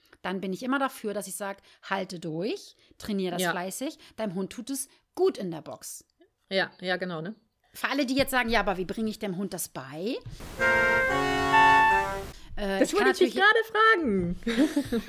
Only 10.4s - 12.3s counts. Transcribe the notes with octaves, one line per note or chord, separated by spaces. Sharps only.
A#2 A3 A#4 C5
C#3 F#4
A5
G3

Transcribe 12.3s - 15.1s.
Äh, das ich wollte ich gerade fragen.